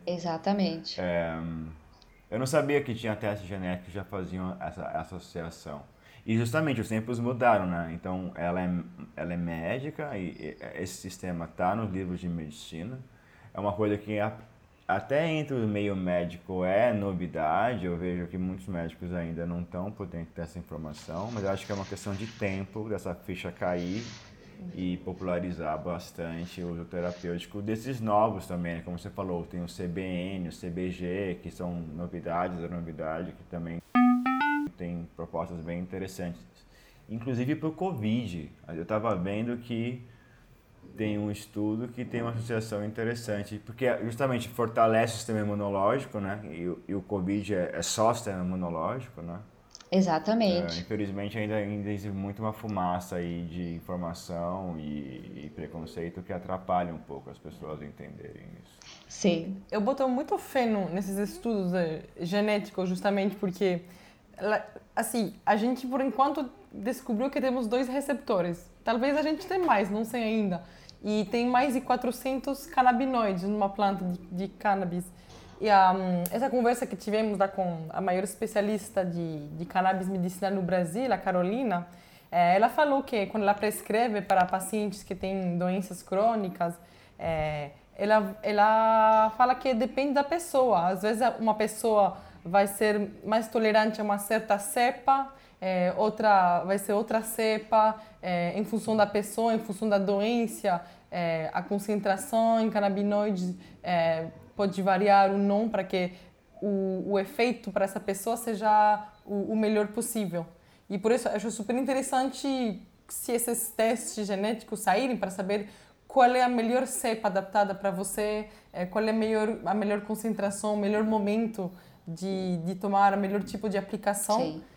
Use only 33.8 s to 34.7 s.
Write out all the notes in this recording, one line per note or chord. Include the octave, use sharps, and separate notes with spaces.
B3
C4
D4